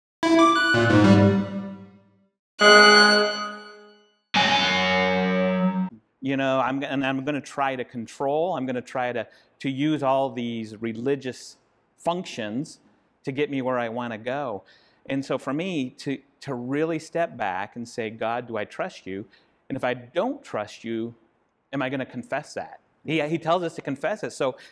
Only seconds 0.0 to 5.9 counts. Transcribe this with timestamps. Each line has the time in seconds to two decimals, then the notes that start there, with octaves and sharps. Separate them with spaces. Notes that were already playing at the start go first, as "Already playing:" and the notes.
0.23 E4
0.39 D6
0.56 F#6
0.74 A#2
0.90 G#2
1.04 G3
2.61 G#3 F#6
4.36 F#3 G#5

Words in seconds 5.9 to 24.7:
you know i'm and i'm going to try to control i'm going to try to to use all these religious functions to get me where i want to go. And so for me to to really step back and say god do i trust you? And if i don't trust you am i going to confess that he, he tells us to confess it so